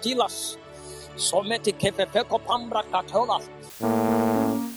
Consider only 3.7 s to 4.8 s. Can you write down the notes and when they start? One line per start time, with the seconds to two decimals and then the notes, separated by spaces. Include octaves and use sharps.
3.82 A2 A#3
4.09 A#3
4.35 C#4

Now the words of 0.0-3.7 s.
tilas. Someti kefe feco pambra catola.